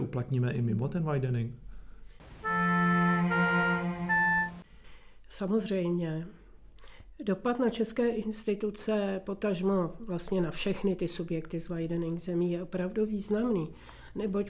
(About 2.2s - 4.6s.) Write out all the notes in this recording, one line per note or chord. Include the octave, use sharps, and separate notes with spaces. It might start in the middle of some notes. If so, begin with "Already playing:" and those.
F3 A4
A#4
A5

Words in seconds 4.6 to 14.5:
Samozřejmě. Dopad na české instituce, potažmo vlastně na všechny ty subjekty z widening zemí je opravdu významný, neboť